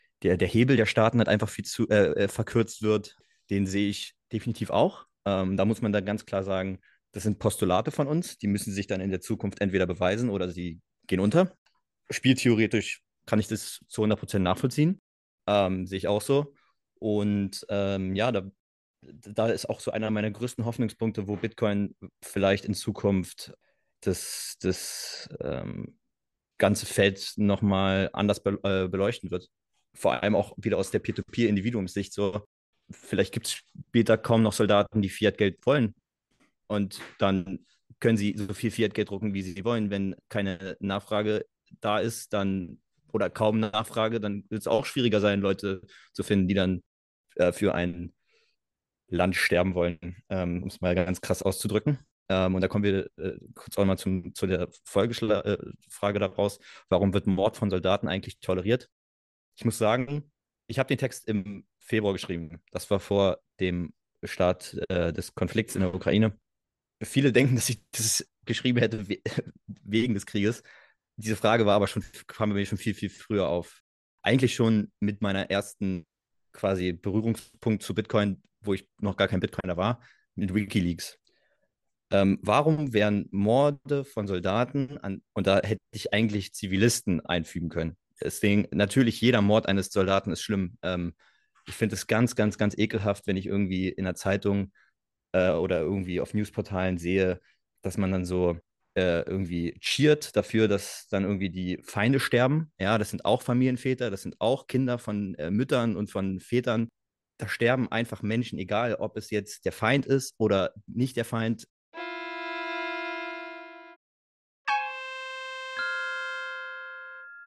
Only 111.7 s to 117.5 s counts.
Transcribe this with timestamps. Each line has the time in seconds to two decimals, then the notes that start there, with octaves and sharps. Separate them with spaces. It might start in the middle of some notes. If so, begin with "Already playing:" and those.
111.94 E4 F4
114.68 C5 G#5 C#6 G6 E7
115.77 F6 G#6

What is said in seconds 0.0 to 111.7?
der, der Hebel der Staaten hat einfach viel zu äh, äh verkürzt wird, den sehe ich definitiv auch. Ähm, da muss man dann ganz klar sagen, das sind Postulate von uns, die müssen sich dann in der Zukunft entweder beweisen oder sie gehen unter. Spieltheoretisch kann ich das zu 100% nachvollziehen. Ähm, sehe ich auch so. Und ähm, ja, da, da ist auch so einer meiner größten Hoffnungspunkte, wo Bitcoin vielleicht in Zukunft das, das ähm, ganze Feld nochmal anders be äh, beleuchten wird. Vor allem auch wieder aus der Peer-to-Peer-Individuumssicht so. Vielleicht gibt es später kaum noch Soldaten, die Fiat-Geld wollen. Und dann können sie so viel Fiat-Geld drucken, wie sie wollen. Wenn keine Nachfrage da ist, dann oder kaum Nachfrage, dann wird es auch schwieriger sein, Leute zu finden, die dann äh, für ein Land sterben wollen, ähm, um es mal ganz krass auszudrücken. Ähm, und da kommen wir äh, kurz auch mal zum, zu der Folgefrage äh, daraus. Warum wird Mord von Soldaten eigentlich toleriert? Ich muss sagen, ich habe den Text im Februar geschrieben. Das war vor dem Start äh, des Konflikts in der Ukraine viele denken, dass ich das geschrieben hätte we wegen des Krieges. Diese Frage war aber schon, kam mir schon viel, viel früher auf. Eigentlich schon mit meiner ersten quasi Berührungspunkt zu Bitcoin, wo ich noch gar kein Bitcoiner war, mit Wikileaks. Ähm, warum wären Morde von Soldaten an, und da hätte ich eigentlich Zivilisten einfügen können. Deswegen, natürlich, jeder Mord eines Soldaten ist schlimm. Ähm, ich finde es ganz, ganz, ganz ekelhaft, wenn ich irgendwie in der Zeitung äh, oder irgendwie auf Newsportalen sehe, dass man dann so äh, irgendwie cheert dafür, dass dann irgendwie die Feinde sterben. Ja, das sind auch Familienväter, das sind auch Kinder von äh, Müttern und von Vätern. Da sterben einfach Menschen, egal ob es jetzt der Feind ist oder nicht der Feind.